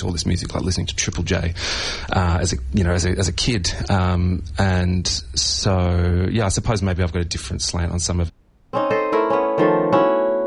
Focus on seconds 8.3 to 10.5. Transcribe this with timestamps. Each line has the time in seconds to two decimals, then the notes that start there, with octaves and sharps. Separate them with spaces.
8.73 C4 C#4 D#4
8.90 A4 C5 D#5
9.12 A3 E4 A#4
9.30 B3 C#4
9.58 D#3 F3 A3
9.92 C#4 E4 F#4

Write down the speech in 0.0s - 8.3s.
to all this music like listening to Triple J uh, as a you know as a, as a kid. Um, and so yeah, I suppose maybe I've got a different slant on some of